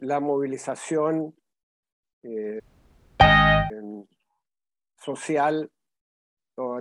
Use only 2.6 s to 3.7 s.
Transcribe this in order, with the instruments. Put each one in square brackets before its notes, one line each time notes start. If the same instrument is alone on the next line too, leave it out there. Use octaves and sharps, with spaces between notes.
[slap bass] G#1 G#2 [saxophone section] C#4 D#5 [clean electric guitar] G5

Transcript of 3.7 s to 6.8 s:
social o